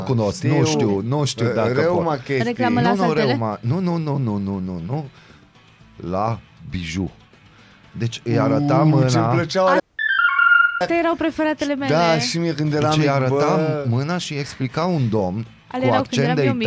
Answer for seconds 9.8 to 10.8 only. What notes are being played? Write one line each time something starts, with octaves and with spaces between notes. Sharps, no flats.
A6
G6
F6
C#6
F6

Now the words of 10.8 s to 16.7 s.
Astea erau preferatele mele. Da, și mie când eram deci îi mic, arăta bă, mâna și îi explica un domn Ale cu erau când accent de eram eu mic.